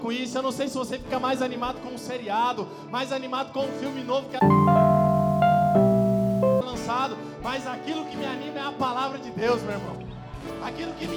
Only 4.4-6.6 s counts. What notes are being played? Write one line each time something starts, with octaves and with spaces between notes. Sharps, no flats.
F2 D3 G3 A5
C6
F5
E5
F5
C2 B2 G3 E5
C5